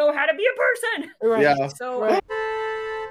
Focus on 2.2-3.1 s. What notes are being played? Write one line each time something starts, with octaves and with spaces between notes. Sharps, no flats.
A4 C5 A5 B5